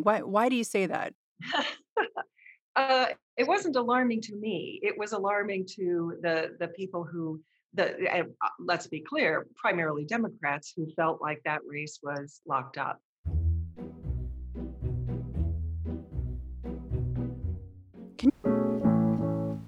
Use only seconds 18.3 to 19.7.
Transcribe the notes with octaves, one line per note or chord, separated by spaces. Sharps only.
B2 A3 C#4 G#4
A2 E3 A3 C#4
A2 E3 A3 C#4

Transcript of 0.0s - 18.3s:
Why, why do you say that? uh, it wasn't alarming to me. It was alarming to the, the people who the uh, let's be clear, primarily Democrats who felt like that race was locked up. Can